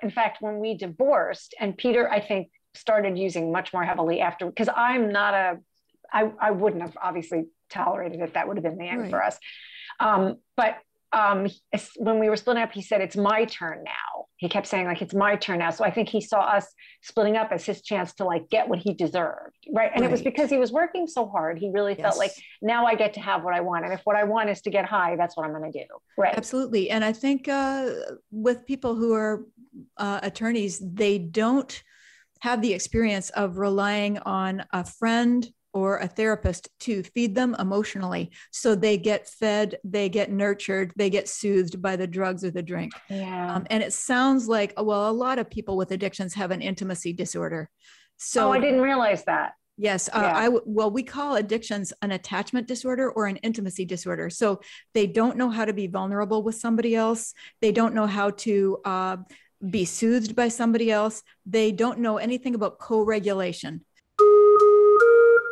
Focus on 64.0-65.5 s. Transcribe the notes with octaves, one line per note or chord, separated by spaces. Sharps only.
G#4
G#4
A#4